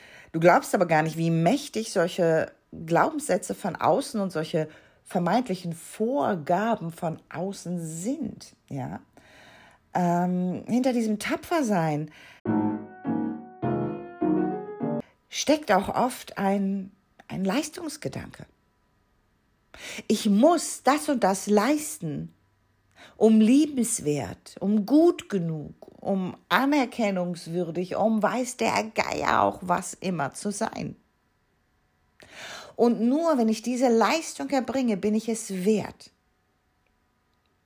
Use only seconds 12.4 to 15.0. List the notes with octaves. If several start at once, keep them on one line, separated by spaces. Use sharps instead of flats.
A1 G#2 F3 A3 C4 F#4
G#2 F3 A#3 C#4
F1 D#2 D#3 G#3 F4
D#2 D#3 F#3 A#3 F4
F#4
G#4
G#4
D3 G3 A#3 C#4 G#4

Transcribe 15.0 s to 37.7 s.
steckt auch oft ein, ein Leistungsgedanke. Ich muss das und das leisten, um liebenswert, um gut genug, um anerkennungswürdig, um weiß der Geier auch was immer zu sein. Und nur wenn ich diese Leistung erbringe, bin ich es wert.